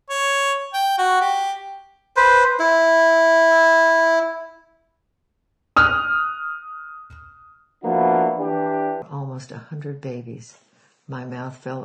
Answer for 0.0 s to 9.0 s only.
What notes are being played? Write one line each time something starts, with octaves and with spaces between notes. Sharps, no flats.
C#5
G5
F#4
G4
B4 C5
E4
D#6 F6 F#6
F3 A#3 B3 D4 E4 F#4
E3 D4 G4